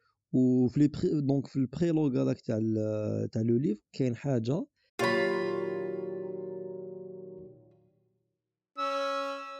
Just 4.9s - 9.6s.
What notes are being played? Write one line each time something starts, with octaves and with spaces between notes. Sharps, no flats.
A#2 D#3 F#3 F4 G4 C#5 B5
C#4 E6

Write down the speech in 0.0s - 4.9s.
وفي لي بري دونك في البريلوغ هذاك تاع تاع لو ليف كاين حاجه